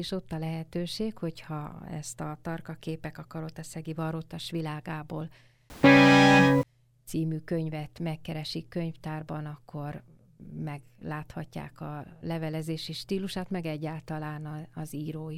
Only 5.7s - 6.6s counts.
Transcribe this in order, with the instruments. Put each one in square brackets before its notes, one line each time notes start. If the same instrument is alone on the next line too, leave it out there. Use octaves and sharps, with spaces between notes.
[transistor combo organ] C#3 B4 [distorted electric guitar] G3 [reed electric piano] C#4 [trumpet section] D#4 G4 G#5